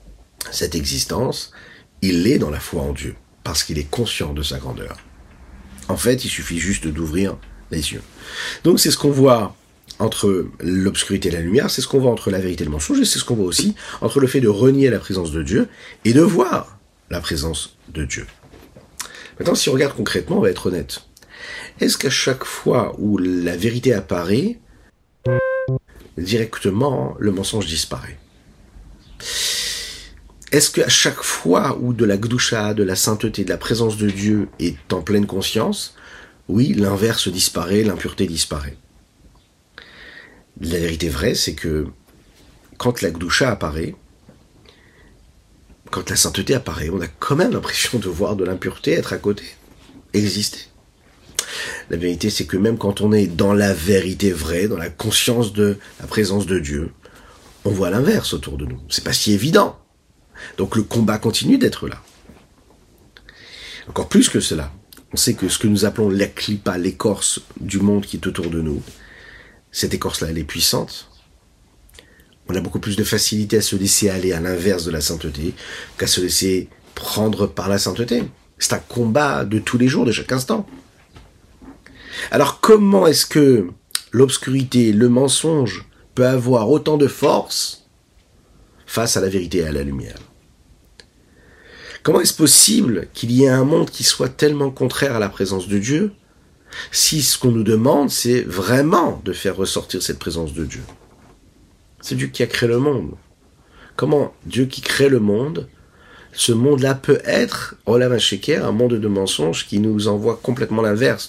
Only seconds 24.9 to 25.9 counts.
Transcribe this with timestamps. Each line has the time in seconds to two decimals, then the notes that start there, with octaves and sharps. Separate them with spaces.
25.25 B2 C5
25.68 C3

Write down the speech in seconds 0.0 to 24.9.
cette existence. Il est dans la foi en Dieu, parce qu'il est conscient de sa grandeur. En fait, il suffit juste d'ouvrir les yeux. Donc c'est ce qu'on voit entre l'obscurité et la lumière, c'est ce qu'on voit entre la vérité et le mensonge, et c'est ce qu'on voit aussi entre le fait de renier la présence de Dieu et de voir la présence de Dieu. Maintenant, si on regarde concrètement, on va être honnête. Est-ce qu'à chaque fois où la vérité apparaît,